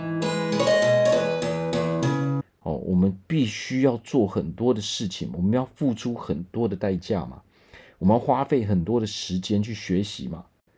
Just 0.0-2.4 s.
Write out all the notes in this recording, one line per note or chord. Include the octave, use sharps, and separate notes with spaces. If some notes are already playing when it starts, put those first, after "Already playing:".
Already playing: G#2 E3
G#3 B4
G#3
C#5
D#5
B2
C#5
E2 B4
E2
E2
C#3